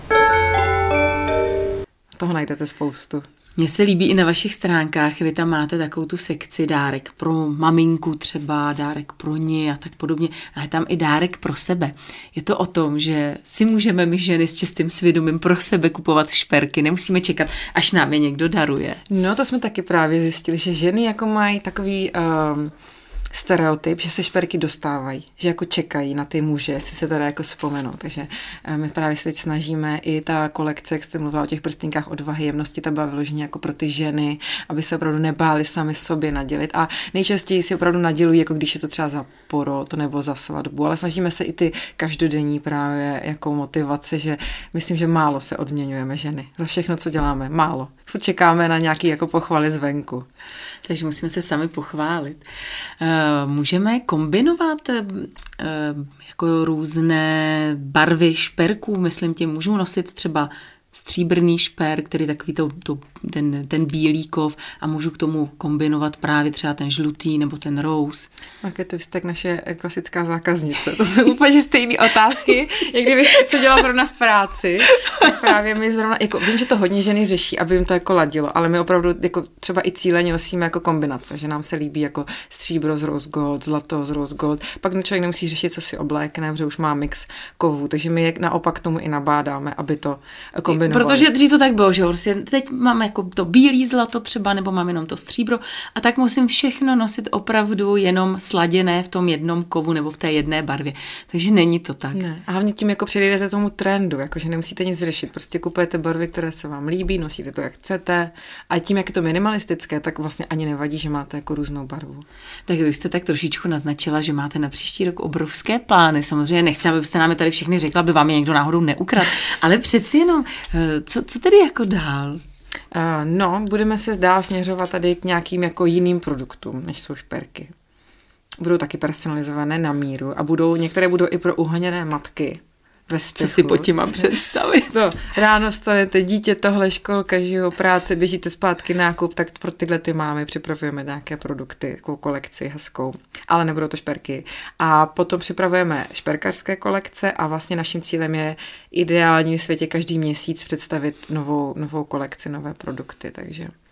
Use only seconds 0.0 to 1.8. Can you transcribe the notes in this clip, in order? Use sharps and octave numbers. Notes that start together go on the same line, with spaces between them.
A4 C#5 G#6
F2 F#6 C#7
G4 G5
D4 D5 D7
G4 A#4 D#5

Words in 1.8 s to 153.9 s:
toho najdete spoustu. Mně se líbí i na vašich stránkách, vy tam máte takovou tu sekci dárek pro maminku třeba, dárek pro ní a tak podobně, a je tam i dárek pro sebe. Je to o tom, že si můžeme my ženy s čistým svědomím pro sebe kupovat šperky, nemusíme čekat, až nám je někdo daruje. No to jsme taky právě zjistili, že ženy jako mají takový... Um stereotyp, že se šperky dostávají, že jako čekají na ty muže, jestli se teda jako vzpomenou. Takže eh, my právě se teď snažíme i ta kolekce, jak jste mluvila o těch prstinkách odvahy, jemnosti, ta byla vyloženě jako pro ty ženy, aby se opravdu nebáli sami sobě nadělit. A nejčastěji si opravdu nadělují, jako když je to třeba za porod nebo za svatbu, ale snažíme se i ty každodenní právě jako motivace, že myslím, že málo se odměňujeme ženy za všechno, co děláme. Málo. Furt čekáme na nějaký jako pochvaly zvenku. Takže musíme se sami pochválit. Eh, můžeme kombinovat eh, jako různé barvy šperků, myslím tím, můžu nosit třeba stříbrný šper, který takový to, to, ten, ten bílý kov a můžu k tomu kombinovat právě třeba ten žlutý nebo ten rose. Marketo, jste tak naše klasická zákaznice. To jsou úplně stejné otázky, jak kdybych se dělala zrovna v práci. Tak právě my zrovna, jako vím, že to hodně ženy řeší, aby jim to jako ladilo, ale my opravdu jako třeba i cíleně nosíme jako kombinace, že nám se líbí jako stříbro z rose gold, zlato z rose gold. Pak člověk nemusí řešit, co si oblékne, protože už má mix kovů, takže my je naopak tomu i nabádáme, aby to kombinovali kombinovali. Protože dřív to tak bylo, že vlastně teď mám jako to bílý zlato třeba, nebo mám jenom to stříbro a tak musím všechno nosit opravdu jenom sladěné v tom jednom kovu nebo v té jedné barvě. Takže není to tak. Ne. A hlavně tím jako předjdete tomu trendu, jakože nemusíte nic řešit, prostě kupujete barvy, které se vám líbí, nosíte to, jak chcete a tím, jak je to minimalistické, tak vlastně ani nevadí, že máte jako různou barvu. Tak vy jste tak trošičku naznačila, že máte na příští rok obrovské plány. Samozřejmě nechci, abyste nám je tady všechny řekla, aby vám je někdo náhodou neukradl, ale přeci jenom co, co tedy jako dál? Uh, no, budeme se dál směřovat tady k nějakým jako jiným produktům, než jsou šperky. Budou taky personalizované na míru a budou, některé budou i pro uhoněné matky, ve Co si po tím mám představit? No, ráno stanete, dítě, tohle školka, žijou, práce, běžíte zpátky nákup, tak pro tyhle ty máme připravujeme nějaké produkty, jako kolekci hezkou, ale nebudou to šperky. A potom připravujeme šperkařské kolekce a vlastně naším cílem je ideální v světě každý měsíc představit novou, novou kolekci, nové produkty, takže